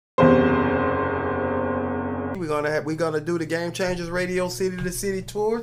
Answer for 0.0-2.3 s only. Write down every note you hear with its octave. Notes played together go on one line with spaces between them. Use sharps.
F#1 E2 C3 C5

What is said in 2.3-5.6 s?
We're gonna have we're gonna do the Game Changers Radio City to City tour.